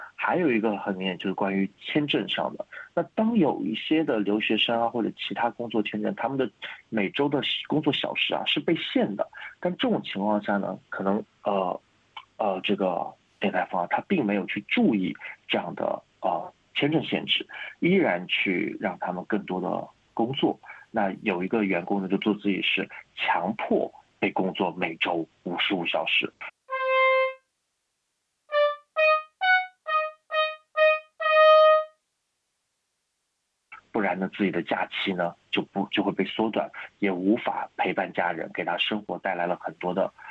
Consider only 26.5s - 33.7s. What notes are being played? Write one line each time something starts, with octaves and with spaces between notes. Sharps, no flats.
C5
D5
D#5
F#5
D#5
D#5
D#5
D#5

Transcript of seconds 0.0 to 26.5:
还有一个很明显就是关于签证上的。那当有一些的留学生啊或者其他工作签证，他们的每周的工作小时啊是被限的。但这种情况下呢，可能呃呃这个电台方啊，他并没有去注意这样的呃签证限制，依然去让他们更多的工作。那有一个员工呢，就做自己是强迫。被工作每周五十五小时，